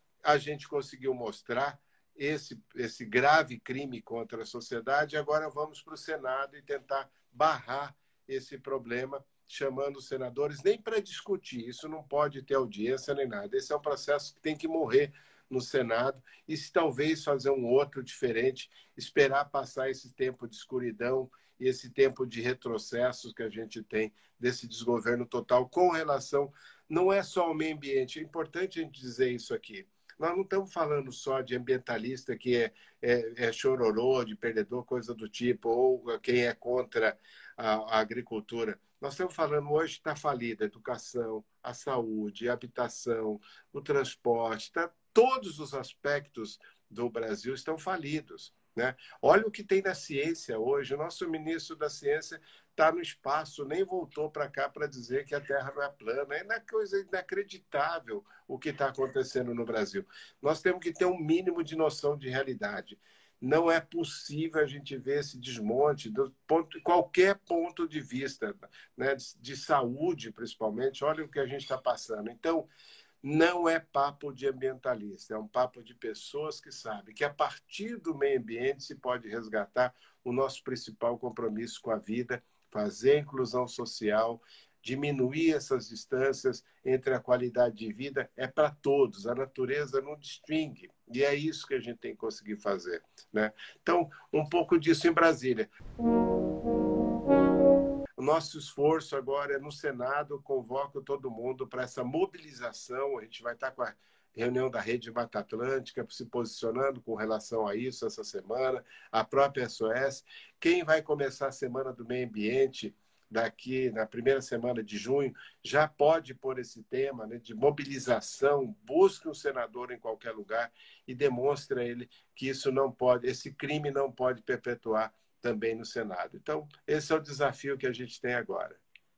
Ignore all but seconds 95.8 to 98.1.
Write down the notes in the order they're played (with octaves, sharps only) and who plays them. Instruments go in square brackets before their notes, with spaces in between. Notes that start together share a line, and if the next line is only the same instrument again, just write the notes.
[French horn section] D#2 D#3 F#3 A#3
G#2 D#3 F#3 A#3
A#3
D#2 D#3 F#3 C#4
C#4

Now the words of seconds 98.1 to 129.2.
O nosso esforço agora é no Senado, convoco todo mundo para essa mobilização. A gente vai estar com a reunião da Rede Mata Atlântica se posicionando com relação a isso essa semana, a própria SOS. Quem vai começar a Semana do Meio Ambiente daqui na primeira semana de junho já pode pôr esse tema né, de mobilização, busque um senador em qualquer lugar e demonstre a ele que isso não pode, esse crime não pode perpetuar também no Senado. Então, esse é o desafio que a gente tem agora.